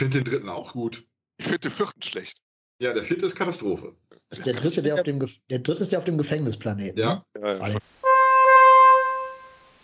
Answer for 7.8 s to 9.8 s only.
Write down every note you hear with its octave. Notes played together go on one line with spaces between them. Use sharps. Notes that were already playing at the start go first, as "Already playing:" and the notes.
C5
C5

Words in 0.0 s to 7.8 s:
finde den dritten auch gut. Ich finde den vierten schlecht. Ja, der vierte ist Katastrophe. Das ist der dritte, der auf dem, der dritte ist der auf dem Gefängnisplaneten. Ja. Ne? Ja, ja, Ah, den